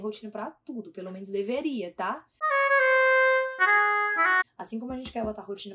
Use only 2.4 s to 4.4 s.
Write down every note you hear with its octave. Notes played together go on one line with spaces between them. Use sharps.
D#5
C#5
C#5
C5
F#4
G#4
E4
F#4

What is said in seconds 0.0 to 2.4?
rotina para tudo, pelo menos deveria, tá?